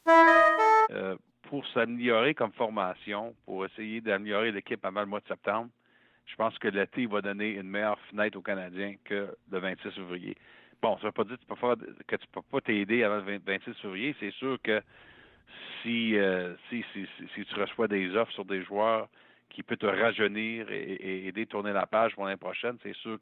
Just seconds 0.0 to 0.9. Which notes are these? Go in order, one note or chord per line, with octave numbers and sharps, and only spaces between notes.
E4
D#5
A4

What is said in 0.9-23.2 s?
pour s'améliorer comme formation, pour essayer d'améliorer l'équipe avant le mois de septembre, Je pense que l'été va donner une meilleure fenêtre aux Canadiens que le 26 février. Bon, ça ne veut pas dire que tu peux, faire, que tu peux pas t'aider avant le 26 février. C'est sûr que si, euh, si, si, si, tu reçois des offres sur des joueurs qui peuvent te rajeunir et, aider à tourner la page pour l'année prochaine, c'est sûr